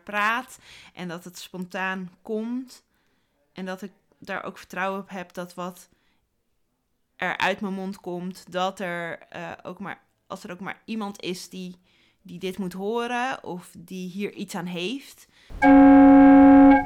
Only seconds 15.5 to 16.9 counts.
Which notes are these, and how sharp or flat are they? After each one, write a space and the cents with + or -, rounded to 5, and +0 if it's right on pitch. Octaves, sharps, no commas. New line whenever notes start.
C#4 -5 C5 +40 F#5 +0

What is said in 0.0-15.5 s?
praat en dat het spontaan komt en dat ik daar ook vertrouwen op heb dat wat er uit mijn mond komt, dat er uh, ook maar, als er ook maar iemand is die, die dit moet horen of die hier iets aan heeft,